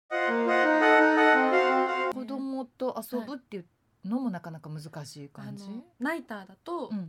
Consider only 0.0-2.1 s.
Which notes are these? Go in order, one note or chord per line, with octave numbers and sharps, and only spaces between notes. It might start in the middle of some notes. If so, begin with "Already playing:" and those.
F4 C5 D#5 F#5
A#3
F4 C5 D#5 F#5
D#4
A4 D#5 F#5
D#4
A4 D#5 F#5
C4
F#4 C5 F5
C4
F#4 C5 F5